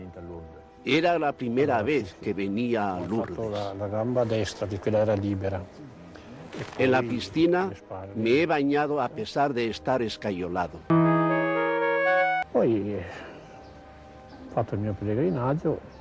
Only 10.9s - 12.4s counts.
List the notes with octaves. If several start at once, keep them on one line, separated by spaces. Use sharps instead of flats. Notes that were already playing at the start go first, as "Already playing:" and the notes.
Already playing: E3 D#4
G#4
C#5
A#4
C#5
F#5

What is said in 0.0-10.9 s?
Era la primera vez que venía a Lourdes. La, gamba destra, que era libera. En la piscina me he bañado a pesar de estar escayolado.